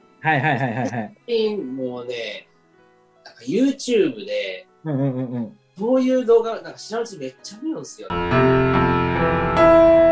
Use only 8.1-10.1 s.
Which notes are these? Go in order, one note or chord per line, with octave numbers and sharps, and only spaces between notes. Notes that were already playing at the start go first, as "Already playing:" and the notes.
Already playing: F2
C3
F2
E3
E4